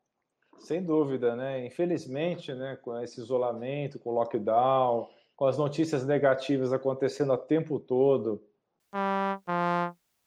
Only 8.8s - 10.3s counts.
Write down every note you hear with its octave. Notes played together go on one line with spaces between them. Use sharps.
G3
F3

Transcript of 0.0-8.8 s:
Sem dúvida, né? Infelizmente, né, com esse isolamento, com o lockdown, com as notícias negativas acontecendo o tempo todo,